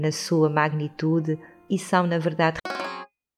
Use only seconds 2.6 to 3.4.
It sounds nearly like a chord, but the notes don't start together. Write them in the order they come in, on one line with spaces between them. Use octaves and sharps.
F#4 C#4 C4 F#3 G#4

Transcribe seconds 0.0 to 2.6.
na sua magnitude, e são, na verdade,